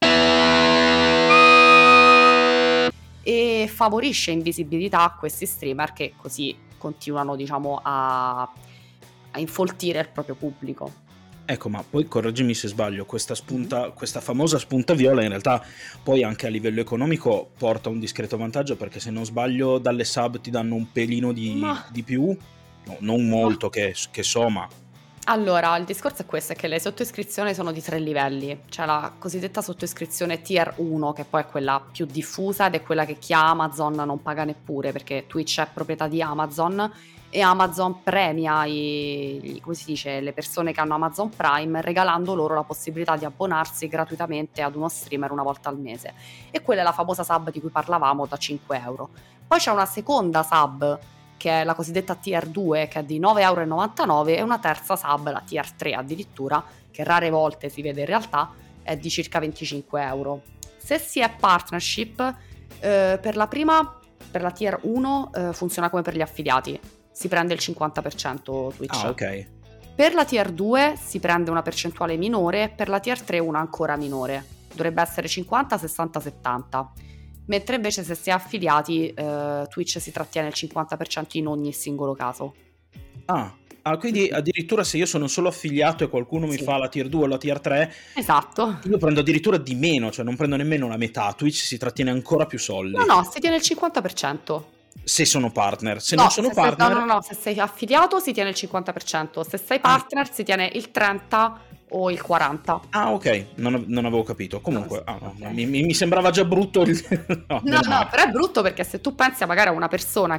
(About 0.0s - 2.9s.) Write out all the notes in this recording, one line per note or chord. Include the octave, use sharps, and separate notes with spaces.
B3 E4
D#6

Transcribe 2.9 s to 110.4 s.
e favorisce invisibilità a questi streamer che così continuano, diciamo, a, a infoltire il proprio pubblico. Ecco, ma poi correggimi se sbaglio, questa, spunta, questa famosa spunta viola in realtà poi anche a livello economico porta un discreto vantaggio perché se non sbaglio dalle sub ti danno un pelino di, ma... di più, no, non molto ma... che, che so, ma... Allora, il discorso è questo, è che le sottoiscrizioni sono di tre livelli. C'è la cosiddetta sottoiscrizione tier 1, che poi è quella più diffusa ed è quella che chi ha Amazon non paga neppure, perché Twitch è proprietà di Amazon e Amazon premia i, dice, le persone che hanno Amazon Prime regalando loro la possibilità di abbonarsi gratuitamente ad uno streamer una volta al mese. E quella è la famosa sub di cui parlavamo da 5 euro. Poi c'è una seconda sub che è la cosiddetta tier 2 che è di 9,99 euro e una terza sub, la tier 3 addirittura, che rare volte si vede in realtà, è di circa 25 euro. Se si è partnership, eh, per la prima, per la tier 1 eh, funziona come per gli affiliati, si prende il 50% Twitch. Ah, ok. Per la tier 2 si prende una percentuale minore, per la tier 3 una ancora minore. Dovrebbe essere 50, 60, 70. Mentre invece se si è affiliati eh, Twitch si trattiene il 50% in ogni singolo caso. Ah, Ah, quindi addirittura se io sono solo affiliato e qualcuno mi sì. fa la tier 2 o la tier 3, esatto. io prendo addirittura di meno, cioè non prendo nemmeno la metà. Twitch si trattiene ancora più soldi. No, no, si tiene il 50% se sono partner. Se no, non sono se partner... Sei, no, no, no, se sei affiliato si tiene il 50%, se sei partner ah. si tiene il 30% o il 40%. Ah, ok, non, non avevo capito. Comunque, ah, no, mi, mi, sembrava già brutto. Il... no, no, no, però è brutto perché se tu pensi a magari a una persona